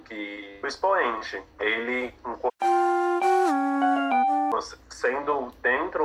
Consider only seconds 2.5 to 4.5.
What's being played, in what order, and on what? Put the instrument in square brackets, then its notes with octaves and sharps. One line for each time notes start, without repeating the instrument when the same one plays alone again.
[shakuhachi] F4 [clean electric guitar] G5
[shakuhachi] F#4 [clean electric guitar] G5
[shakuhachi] C#4
[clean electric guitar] F#5
F5
[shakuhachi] B3 [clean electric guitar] G5
[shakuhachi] D4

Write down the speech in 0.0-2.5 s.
que. O expoente. Ele,